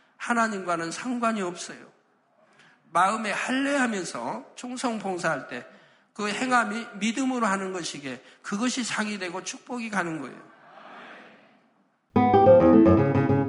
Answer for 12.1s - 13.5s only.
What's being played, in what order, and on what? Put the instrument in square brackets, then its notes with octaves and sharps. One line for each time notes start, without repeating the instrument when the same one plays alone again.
[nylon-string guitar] B3
G4
F3
E2
A3
F#2
C#3
C#3
C#3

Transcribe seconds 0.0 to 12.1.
하나님과는 상관이 없어요. 마음에 할례하면서 충성 봉사할 때 그 행함이 믿음으로 하는 것이기에 그것이 상이 되고 축복이 가는 거예요.